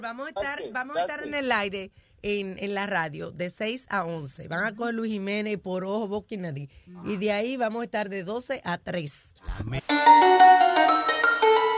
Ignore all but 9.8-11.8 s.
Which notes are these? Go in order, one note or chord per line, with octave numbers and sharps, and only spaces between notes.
D4
A#5
F#4
F#4
F4
D#4
E6
D#5
F6
A4
B5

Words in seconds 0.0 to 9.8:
Vamos a estar, it, vamos a estar en el aire en, en la radio de 6 a 11. Van a coger Luis Jiménez por ojo, boca y nariz. Y de ahí vamos a estar de 12 a 3.